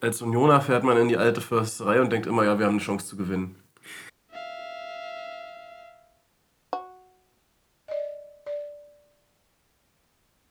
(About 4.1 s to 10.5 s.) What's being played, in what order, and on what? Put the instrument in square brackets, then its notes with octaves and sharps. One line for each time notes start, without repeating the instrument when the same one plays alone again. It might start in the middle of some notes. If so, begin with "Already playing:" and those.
[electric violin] E5 F5
[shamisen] F#4
[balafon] D5 D#5
D5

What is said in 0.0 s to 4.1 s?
Als Unioner fährt man in die alte Försterei und denkt immer, ja, wir haben eine Chance zu gewinnen.